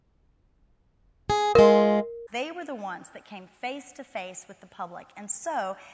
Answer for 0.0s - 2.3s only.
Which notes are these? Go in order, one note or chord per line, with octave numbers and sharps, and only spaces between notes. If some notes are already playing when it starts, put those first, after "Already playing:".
G#4
G#3 F4 A#4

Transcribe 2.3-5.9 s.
They were the ones that came face to face with the public. And so